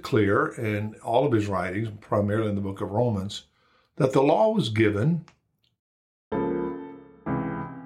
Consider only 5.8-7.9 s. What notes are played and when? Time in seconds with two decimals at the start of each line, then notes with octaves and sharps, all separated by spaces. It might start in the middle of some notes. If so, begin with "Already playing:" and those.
6.32 C#2 C#3 F3 A#3 A4
7.26 C#2 C3 E3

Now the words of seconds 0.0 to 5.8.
clear in all of his writings, primarily in the book of Romans, that the law was given.